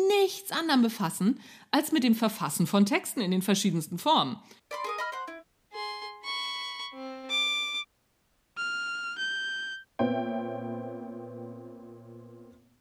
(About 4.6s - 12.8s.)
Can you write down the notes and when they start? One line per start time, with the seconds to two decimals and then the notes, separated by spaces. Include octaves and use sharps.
4.71 D5 B5 C6
4.84 G#4 A#4 D#6
4.98 D#5 B5 F6
5.12 C5 F#5
5.28 E4
5.73 G#4 C6
6.24 B5 C#6
6.94 C4
7.30 D6
8.57 F6
9.18 G6
9.99 A#2 B3 C4 C#5 E5 G5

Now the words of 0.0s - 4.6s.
nichts anderem befassen, als mit dem Verfassen von Texten in den verschiedensten Formen.